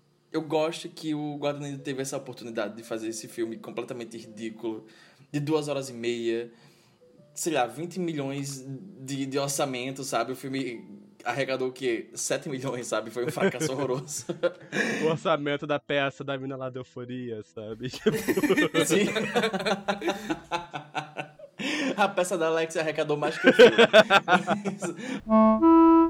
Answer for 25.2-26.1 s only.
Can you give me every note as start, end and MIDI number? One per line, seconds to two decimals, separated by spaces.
25.29 25.54 57
25.61 26.04 64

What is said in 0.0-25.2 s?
eu gosto que o Guadagnino teve essa oportunidade de fazer esse filme completamente ridículo, de duas horas e meia, sei lá, 20 milhões de, de orçamento, sabe? O filme arrecadou o quê? 7 milhões, sabe? Foi um fracasso horroroso. o orçamento da peça da mina lá de euforia, sabe? Sim. A peça da Alex arrecadou mais que o filme.